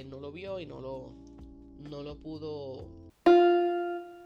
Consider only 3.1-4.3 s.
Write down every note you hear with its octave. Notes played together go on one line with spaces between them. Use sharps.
F4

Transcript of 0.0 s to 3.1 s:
él no lo vio y no lo, no lo pudo